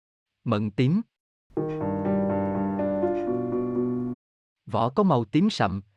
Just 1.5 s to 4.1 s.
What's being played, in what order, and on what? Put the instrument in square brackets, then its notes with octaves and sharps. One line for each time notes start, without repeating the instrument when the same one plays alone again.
[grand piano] D#3
G2
G3
G2
G2
D4
F4
B2
B2
B2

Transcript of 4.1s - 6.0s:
Vỏ có màu tím sậm,